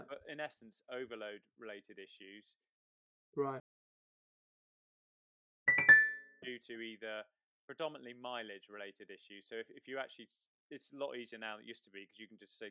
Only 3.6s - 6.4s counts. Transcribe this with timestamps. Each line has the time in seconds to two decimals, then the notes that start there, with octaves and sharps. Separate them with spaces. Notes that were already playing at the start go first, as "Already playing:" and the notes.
5.68 B6
5.78 D7
5.89 A6